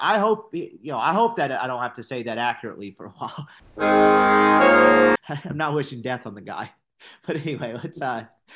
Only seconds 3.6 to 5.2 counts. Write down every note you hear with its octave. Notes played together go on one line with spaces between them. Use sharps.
G#2 D#3 G#3 C4
G#2 F3 A#3 D#4 C#5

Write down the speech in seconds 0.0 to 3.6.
I hope you know. I hope that I don't have to say that accurately for a while.